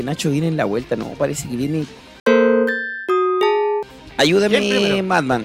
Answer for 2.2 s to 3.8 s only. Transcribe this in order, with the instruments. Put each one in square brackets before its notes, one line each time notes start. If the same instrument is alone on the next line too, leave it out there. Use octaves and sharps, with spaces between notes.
[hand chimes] A#3 A4 A#4 C5 C6 G6
G6 A6
F#4 D#6
G#4 A5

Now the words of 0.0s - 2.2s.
Nacho viene en la vuelta. No, parece que viene.